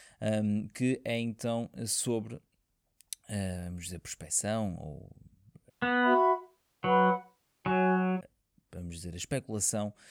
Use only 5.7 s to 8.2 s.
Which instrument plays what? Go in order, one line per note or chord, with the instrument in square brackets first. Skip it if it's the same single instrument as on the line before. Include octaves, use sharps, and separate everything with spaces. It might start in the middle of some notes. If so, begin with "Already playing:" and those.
[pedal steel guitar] B3
[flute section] F#4 E5 B5
[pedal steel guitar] F#3 [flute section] B4 F#5 B5
[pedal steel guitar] F#3 [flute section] F#4 C#5 G#5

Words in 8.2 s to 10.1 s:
vamos dizer, a especulação